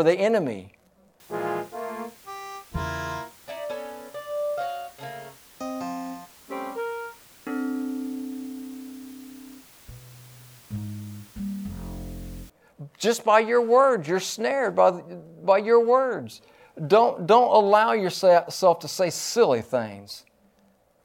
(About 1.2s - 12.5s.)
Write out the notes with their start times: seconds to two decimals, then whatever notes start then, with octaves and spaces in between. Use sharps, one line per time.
1.30 A#2 E3 F3 G#3 F4 G#4
1.73 A3 A#3 F4
2.27 G4
2.74 E2 C#3 A#3 E4 F4
3.48 D#4 E4 D5
3.69 B3 C#4 A4
4.14 D5
4.58 F#4 C#5 D#5 F5
4.98 C#3 A3 A#3
5.61 C4 D#5
5.81 F3
6.49 G3 A3 C4 C#4 G4
6.76 A#4
7.47 C4 D4 A4
9.88 B2
10.70 G#2 E4
11.36 G3 A#3
11.65 F1